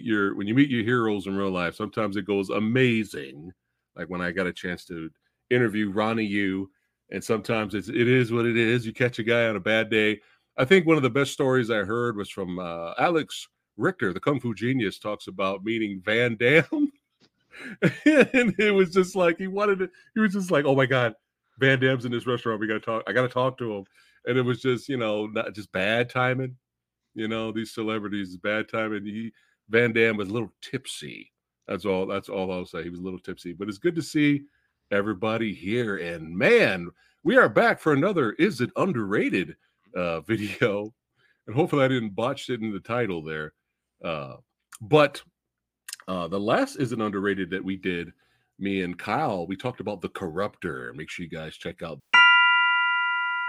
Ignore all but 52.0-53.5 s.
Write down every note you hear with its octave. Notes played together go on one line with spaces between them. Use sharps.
B5 F6 B6 D7 F7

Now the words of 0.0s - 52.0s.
your when you meet your heroes in real life, sometimes it goes amazing. Like when I got a chance to interview Ronnie Yu, and sometimes it's it is what it is. You catch a guy on a bad day. I think one of the best stories I heard was from uh, Alex Richter, the Kung Fu genius, talks about meeting Van Damme. and it was just like he wanted to, he was just like, Oh my god, Van Damme's in this restaurant. We gotta talk, I gotta talk to him. And it was just, you know, not just bad timing. You know, these celebrities, bad timing. He Van Damme was a little tipsy. That's all, that's all I'll say. He was a little tipsy, but it's good to see everybody here. And man, we are back for another Is It Underrated uh video. And hopefully I didn't botch it in the title there. Uh but uh the last Is It Underrated that we did, me and Kyle, we talked about the corruptor. Make sure you guys check out